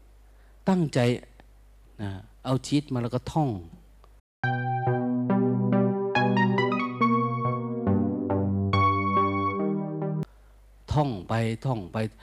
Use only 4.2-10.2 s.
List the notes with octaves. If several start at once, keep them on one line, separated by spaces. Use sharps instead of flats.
B2 G5
B2
G3
G3
B2 G#5
A#5
B2 B5
D#6
C#6
A#3 C#6
B2
G2
G2
G2 C#6
G3
D#3
G3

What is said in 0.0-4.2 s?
ตั้งใจนะเอาชีตมาแล้วก็ท่อง